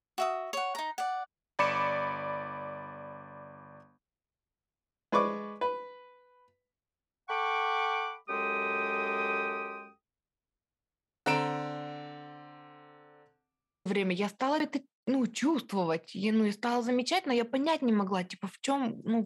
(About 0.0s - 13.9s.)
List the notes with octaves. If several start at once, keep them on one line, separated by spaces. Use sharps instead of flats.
F#4 E5 D#6
C#5 F#5
D#4 A#5
D5 F#5
G1 D5 B5 D6 C#7 E7
G#3 B4 D5 C#6 D6
B4
A4 F#5 G5 B5 C#6 D6
F#2 G#3 G4 A4 G5 D#6
D3 C4 A#5 D7 E7